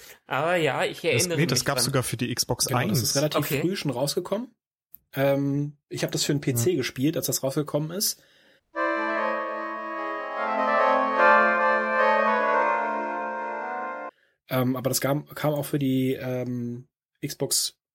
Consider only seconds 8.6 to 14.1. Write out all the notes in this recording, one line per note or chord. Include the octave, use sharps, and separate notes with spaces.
E4 C5 D5
A3
E5
A3 C#5 D#5
A3
E4
E4
G#4
C4
A3 F5
E5
C4 D#5
D5 E5
A3 C#5 D#5
A3
F4 C5 D5
A3
A3 C5 D5
A3
A3 C#5 D#5
A3
B4 C#5
D4
A#4 C5
F4
A3
F4
A3
D4
B3
F4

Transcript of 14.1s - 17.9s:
Ähm, aber das kam, kam auch für die ähm, Xbox